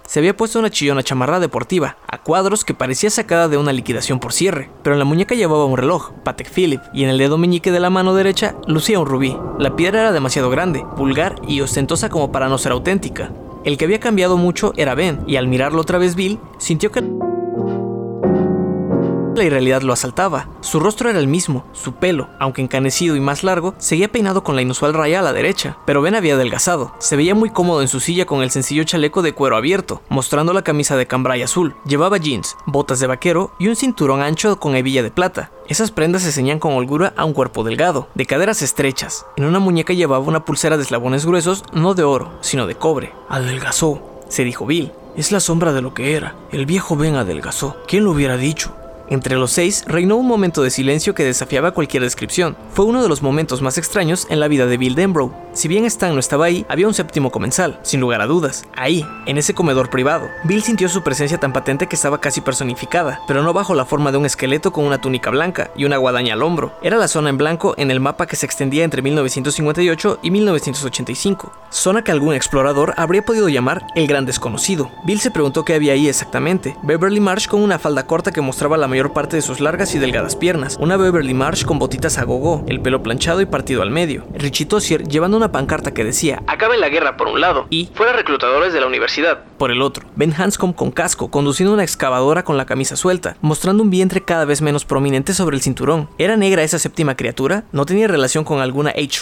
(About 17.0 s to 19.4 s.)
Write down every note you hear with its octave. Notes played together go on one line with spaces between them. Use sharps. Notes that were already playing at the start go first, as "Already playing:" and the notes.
Already playing: A2 F#3 B3
F4
A#2 G3 A#3
F#2 D3 F3 G#3 C4 F#4
C3 F3 A#3 C#4